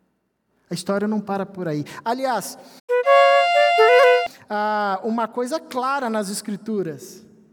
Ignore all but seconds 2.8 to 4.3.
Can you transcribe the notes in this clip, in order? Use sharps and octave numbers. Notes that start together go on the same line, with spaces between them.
B4
C#5 F5
D5
A4
B4
C#5
B4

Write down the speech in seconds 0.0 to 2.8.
A história não para por aí. Aliás,